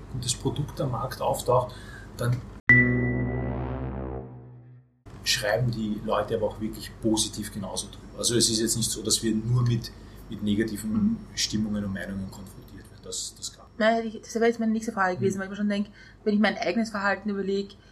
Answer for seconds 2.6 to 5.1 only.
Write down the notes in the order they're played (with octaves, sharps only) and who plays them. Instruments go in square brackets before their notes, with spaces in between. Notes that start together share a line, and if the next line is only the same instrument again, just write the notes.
[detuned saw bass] C2 [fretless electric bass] B2 [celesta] B6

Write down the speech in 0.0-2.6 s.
gutes Produkt am Markt auftaucht, dann